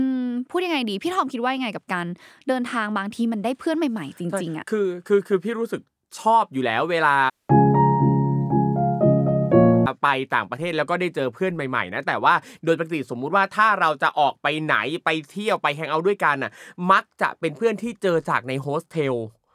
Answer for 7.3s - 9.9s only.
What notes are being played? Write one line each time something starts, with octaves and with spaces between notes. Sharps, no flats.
C#3 F3 G#3 G#5
A#5
C#3 F3 G#3
C#3 F3 G#3 G#5
F5
C#3 F3 G#3 D#5
D#5
A#2 F3 A#3 C#5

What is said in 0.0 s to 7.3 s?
พูดยังไงดี พี่ทอมคิดว่ายังไงกับการเดินทางบางทีมันได้เพื่อนใหม่ ๆ จริง ๆอะคือคือคือพี่รู้สึกชอบอยู่แล้วเวลา